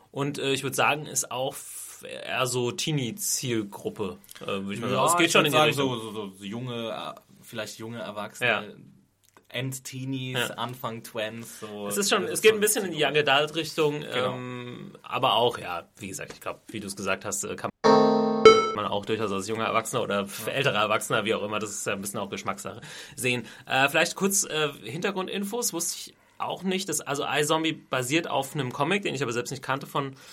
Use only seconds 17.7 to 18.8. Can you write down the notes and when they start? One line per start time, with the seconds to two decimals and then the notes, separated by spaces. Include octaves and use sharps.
17.84 D#3 A3 C4
18.45 A4